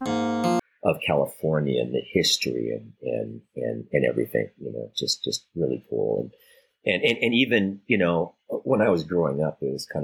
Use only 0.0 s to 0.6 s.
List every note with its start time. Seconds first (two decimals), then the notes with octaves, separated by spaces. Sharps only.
0.01 C4
0.06 G#2 A#3
0.44 F3